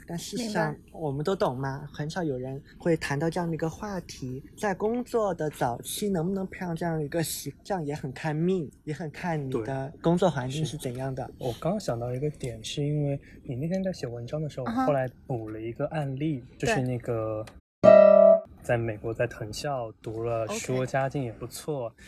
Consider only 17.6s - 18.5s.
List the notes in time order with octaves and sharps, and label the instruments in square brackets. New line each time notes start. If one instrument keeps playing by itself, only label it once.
[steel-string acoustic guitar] G3 D#5 E5